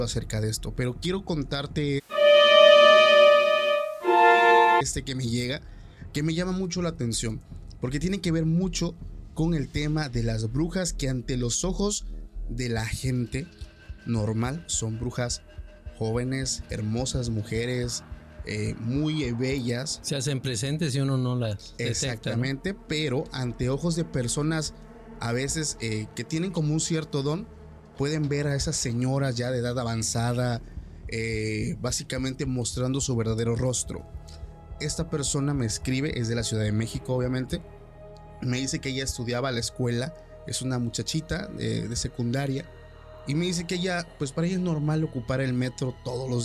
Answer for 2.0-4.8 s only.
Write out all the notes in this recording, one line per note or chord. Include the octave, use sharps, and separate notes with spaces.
D5 D#5
F4 A#4 A5